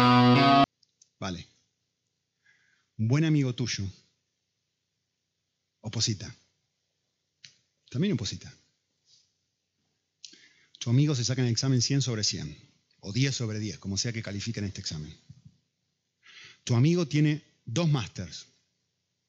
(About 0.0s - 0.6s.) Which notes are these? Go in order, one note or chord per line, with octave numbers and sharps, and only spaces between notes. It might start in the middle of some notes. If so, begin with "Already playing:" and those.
Already playing: B2
C#3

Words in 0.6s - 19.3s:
Vale. Buen amigo tuyo. Oposita. También oposita. Tu amigo se saca en el examen 100 sobre 100, o 10 sobre 10, como sea que califiquen este examen. Tu amigo tiene dos másters,